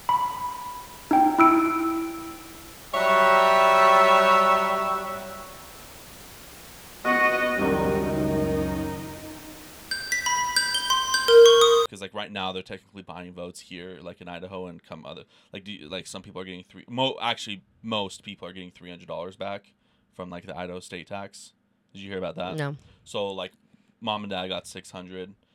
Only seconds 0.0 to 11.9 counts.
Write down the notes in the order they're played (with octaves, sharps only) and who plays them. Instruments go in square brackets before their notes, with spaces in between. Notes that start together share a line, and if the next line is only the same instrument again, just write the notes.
[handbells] B5
D#4 G5
E4 E6 D7
[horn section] F#3 G3 C#5 E5
[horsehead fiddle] B3 D#5 [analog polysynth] F#4 F#5
[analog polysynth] C#2 F#2 D#3 [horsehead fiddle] G3 D#4
[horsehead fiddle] D#4
[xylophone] G6
B6
B5
G6
G7
C6
G6
A#4
C#6
D#6